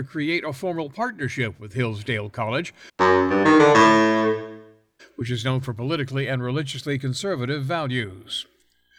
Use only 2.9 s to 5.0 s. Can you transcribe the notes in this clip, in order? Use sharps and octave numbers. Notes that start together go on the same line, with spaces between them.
F#2
G2
D#3
D3
A2